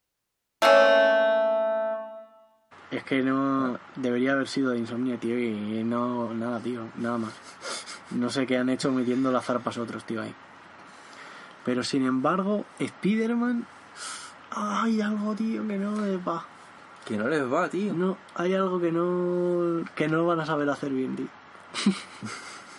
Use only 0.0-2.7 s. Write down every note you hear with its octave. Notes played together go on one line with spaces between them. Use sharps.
A3 A#3 C4 C#4